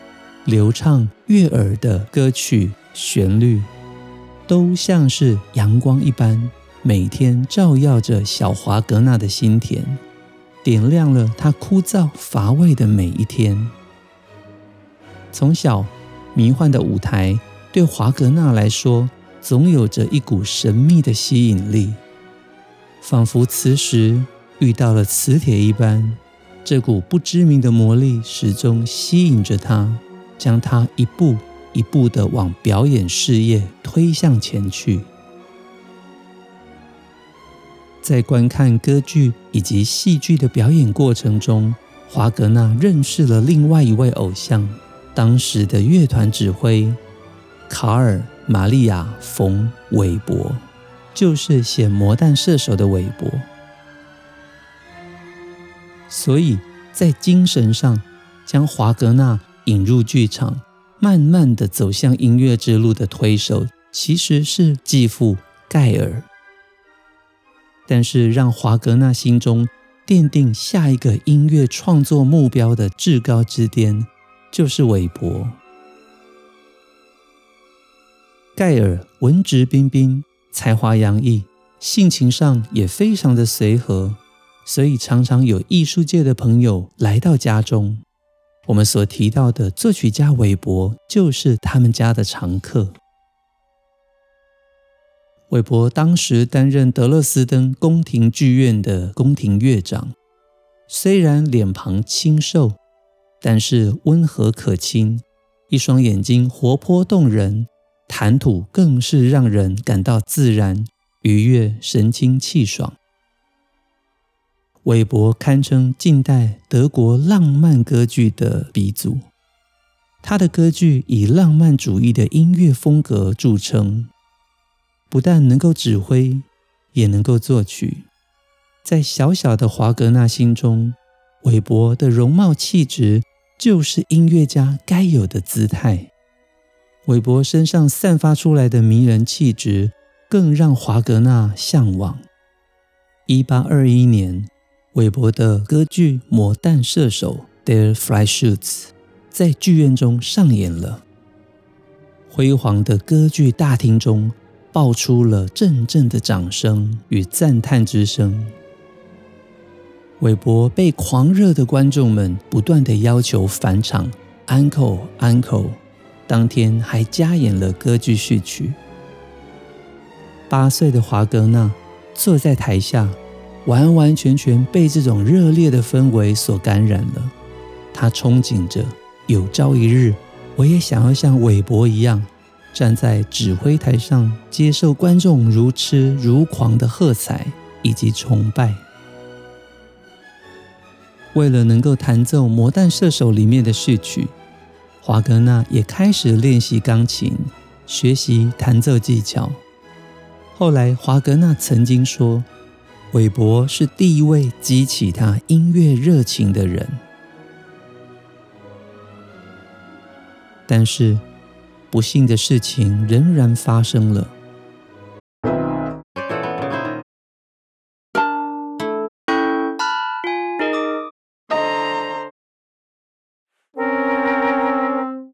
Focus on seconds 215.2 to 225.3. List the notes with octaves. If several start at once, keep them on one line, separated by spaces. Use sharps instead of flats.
B1 D#3 C4 F4 B4 E5
C#4 C5 D5
A#2 E3 A4 F#5
B3
A#2 C#3
C#4 D#4 E4 C5
D#3
D4 A#4 A5
A3 E4
C#4 E4 A4 G5 C#6 G6
A5 B5 F6 F#6
F4 G#5
D#4 G#4 A#4 D#5
D6 D#6
D3 C5 D#5 A#5
C4 C#4 A#4